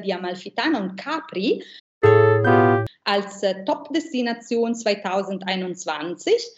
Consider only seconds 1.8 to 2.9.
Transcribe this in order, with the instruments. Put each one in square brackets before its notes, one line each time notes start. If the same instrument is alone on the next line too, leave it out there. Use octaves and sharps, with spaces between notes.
[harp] A2 C#5 [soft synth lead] G#4 [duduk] A4
[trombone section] B2 B3 F4 [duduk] G4 [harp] G6